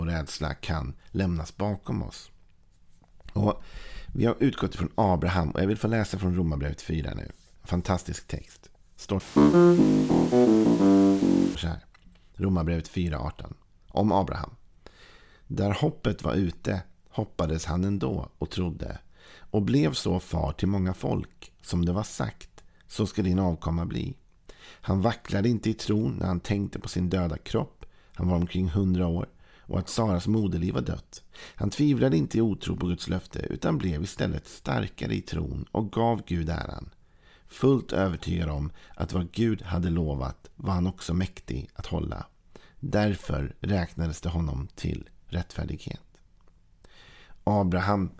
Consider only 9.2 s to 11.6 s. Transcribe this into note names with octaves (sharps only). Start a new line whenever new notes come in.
D2
F3
G#1
E1
B2
A2
A#1
G2
F#1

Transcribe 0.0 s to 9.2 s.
och rädsla kan lämnas bakom oss. Och Vi har utgått från Abraham och jag vill få läsa från Romarbrevet 4 nu. Fantastisk text. Står